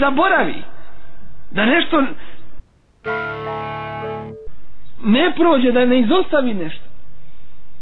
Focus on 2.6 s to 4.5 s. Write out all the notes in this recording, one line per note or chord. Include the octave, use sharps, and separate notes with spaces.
D2 A2 A3 A4 F5 B5 F6
E5 G#5 A#5
A4 D5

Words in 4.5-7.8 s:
ne prođe da ne izostavi nešto.